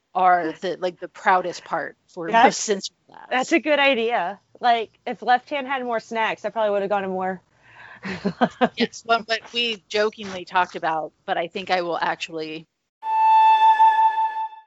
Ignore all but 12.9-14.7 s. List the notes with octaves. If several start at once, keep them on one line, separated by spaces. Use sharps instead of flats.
A5